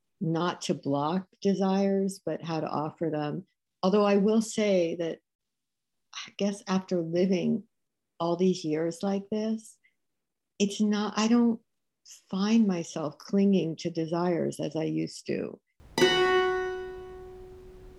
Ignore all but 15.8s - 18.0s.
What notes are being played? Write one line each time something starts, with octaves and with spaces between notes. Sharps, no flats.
F#4 B5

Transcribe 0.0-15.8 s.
not to block desires but how to offer them. Although i will say that i guess after living all these years like this it's not i don't find myself clinging to desires as i used to